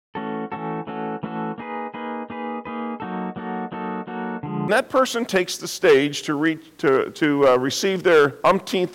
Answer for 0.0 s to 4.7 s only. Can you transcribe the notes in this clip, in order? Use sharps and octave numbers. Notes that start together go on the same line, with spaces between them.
E3 A3 C#4 F#4 A4
E3 A3 C#4 F#4 A4
E3 A3 C#4 F#4 A4
E3 A3 C#4 F#4 A4
A#3 D#4 G#4 B4
A#3 D#4 G#4 B4
A#3 D#4 G#4 B4
A#3 D#4 G#4 B4
F#3 A#3 D#4 F#4 A4
F#3 A#3 D#4 F#4 A4
F#3 A#3 D#4 F#4 A4
F#3 A#3 D#4 F#4 A4
D3 F3 G#3